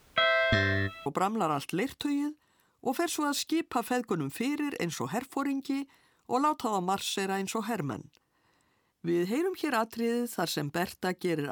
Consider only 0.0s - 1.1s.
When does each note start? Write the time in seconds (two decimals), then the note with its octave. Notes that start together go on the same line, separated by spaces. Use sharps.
0.18 C5 E5
0.52 G2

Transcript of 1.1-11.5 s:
og bramlar allt leirtögið og fer svo að skipa feðgunum fyrir eins og herfóringi og láta það marsera eins og hermenn. Við heyrum hér atriðið þar sem Berta gerir